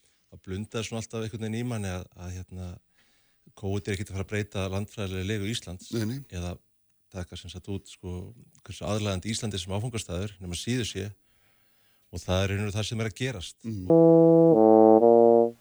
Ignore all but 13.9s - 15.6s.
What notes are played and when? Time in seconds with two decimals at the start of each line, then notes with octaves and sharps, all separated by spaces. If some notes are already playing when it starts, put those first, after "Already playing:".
Already playing: E3
14.54 A2
15.01 A#2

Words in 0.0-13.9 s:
það blundaði svona alltaf einhvern veginn í manni að, að hérna COVID er ekkert að fara að breyta landfræðilega legu Íslands Nei, nei. eða taka sem sagt út sko hversu aðlægandi Íslandi sem áfangastæður nema síður sé og það er einhverju það sem er að gerast Mhm.